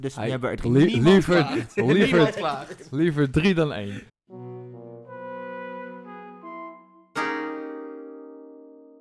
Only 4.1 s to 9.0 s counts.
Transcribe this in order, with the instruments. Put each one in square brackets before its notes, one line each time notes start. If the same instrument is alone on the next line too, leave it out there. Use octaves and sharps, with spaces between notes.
[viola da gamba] B2 [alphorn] F#3
[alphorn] A#2
[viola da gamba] F#3 B3 [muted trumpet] B4 [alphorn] C5
[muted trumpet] G#4
[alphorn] E4 [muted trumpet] C6
[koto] A#3 C#4 D#4 G4 G#4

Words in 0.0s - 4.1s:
Dus nu Hij- hebben we er drie. Li- liever, liever, liever drie dan één.